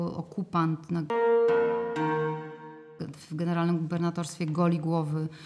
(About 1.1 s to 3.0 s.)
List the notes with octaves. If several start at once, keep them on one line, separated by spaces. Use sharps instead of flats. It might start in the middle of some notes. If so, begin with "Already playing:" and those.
Already playing: A#3 A#4
F2
D#3